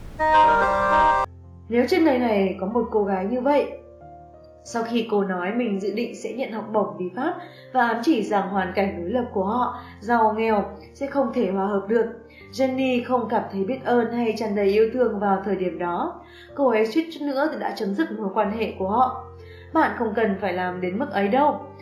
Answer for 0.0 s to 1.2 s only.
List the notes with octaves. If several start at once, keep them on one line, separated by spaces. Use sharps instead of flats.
D#4 D#5
C5
G3 A#4
G4 C5
G3
D#4